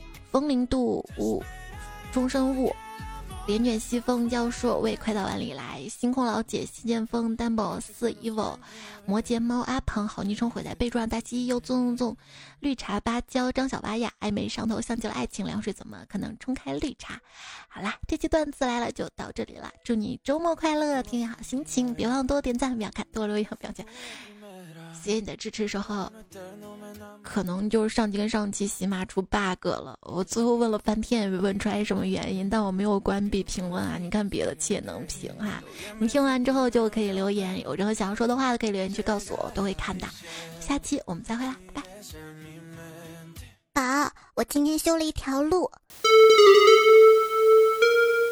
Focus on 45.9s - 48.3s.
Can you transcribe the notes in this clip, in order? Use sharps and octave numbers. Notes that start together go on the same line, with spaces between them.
A4
A4
G#4
G4
G#4
A4
A#4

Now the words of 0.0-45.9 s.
风铃度雾，终身雾。连卷西风教硕为快到碗里来，星空老姐西剑锋单宝四 evil，摩羯猫阿鹏好昵称毁在备注上，大西又纵纵绿茶芭蕉张小巴呀，暧昧上头像极了爱情凉水，怎么可能冲开绿茶？好啦，这期段子来了就到这里了，祝你周末快乐，天天好心情，别忘多点赞、秒看、多留言、秒赞。谢谢你的支持，时候 可能就是上期跟上期喜马出 bug 了，我最后问了半天也没问出来什么原因，但我没有关闭评论啊，你看别的期也能评哈，你听完之后就可以留言，有任何想要说的话都可以留言区告诉我，我都会看的。下期我们再会啦，拜拜。宝，我今天修了一条路，